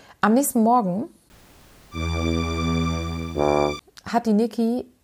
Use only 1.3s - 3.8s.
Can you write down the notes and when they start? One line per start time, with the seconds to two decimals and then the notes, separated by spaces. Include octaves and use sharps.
1.90 E2 D6
3.36 D2 D6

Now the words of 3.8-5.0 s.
hat die Nikki